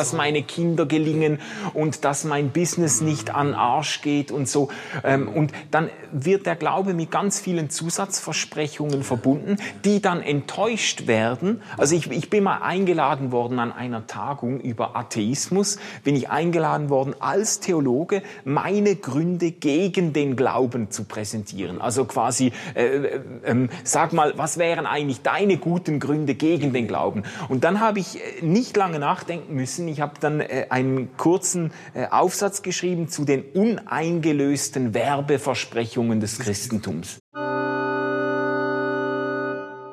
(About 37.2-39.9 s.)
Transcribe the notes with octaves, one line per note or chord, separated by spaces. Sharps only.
C3 D4 D#6 F#6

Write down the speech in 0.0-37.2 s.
dass meine Kinder gelingen und dass mein Business nicht an Arsch geht und so. Ähm, und dann wird der Glaube mit ganz vielen Zusatzversprechungen verbunden, die dann enttäuscht werden. Also ich, ich bin mal eingeladen worden an einer Tagung über Atheismus, bin ich eingeladen worden als Theologe, meine Gründe gegen den Glauben zu präsentieren. Also quasi, äh, äh, äh, sag mal, was wären eigentlich deine guten Gründe gegen den Glauben? Und dann habe ich äh, nicht lange nachdenken müssen. Ich habe dann äh, einen kurzen äh, Aufsatz geschrieben zu den uneingelösten Werbeversprechungen des Christentums.